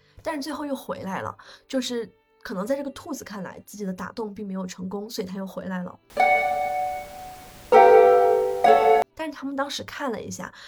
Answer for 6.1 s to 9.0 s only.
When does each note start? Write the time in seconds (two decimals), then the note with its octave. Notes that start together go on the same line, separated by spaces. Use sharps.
6.17 D5 F#5
7.72 G4 A4 B4 F5 A#5
8.64 A4 C#5 F5 F#5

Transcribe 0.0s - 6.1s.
但是最后又回来了，就是可能在这个兔子看来自己的打洞并没有成功，所以它又回来了。